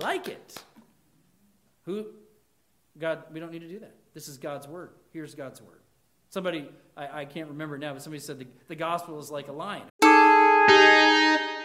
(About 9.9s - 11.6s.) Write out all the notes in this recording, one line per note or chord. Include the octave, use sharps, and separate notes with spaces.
D#4 G#4 A4 D6
D#4 G4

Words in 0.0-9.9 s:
like it. Who? God, we don't need to do that. This is God's word. Here's God's word. Somebody, I, I can't remember now, but somebody said the, the gospel is like a lion.